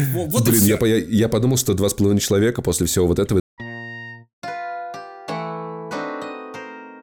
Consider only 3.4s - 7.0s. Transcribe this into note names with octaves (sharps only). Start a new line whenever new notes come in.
A#2 A#5
F4 B4
G4
E3 A3 E4 F#5
C4 D4 D#4 F#4 B4
D#5
A#4 C5